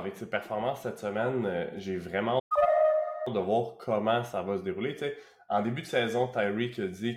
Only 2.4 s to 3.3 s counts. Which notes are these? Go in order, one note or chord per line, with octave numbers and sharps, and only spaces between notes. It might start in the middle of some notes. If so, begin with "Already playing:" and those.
D#6
D5
F5
D#5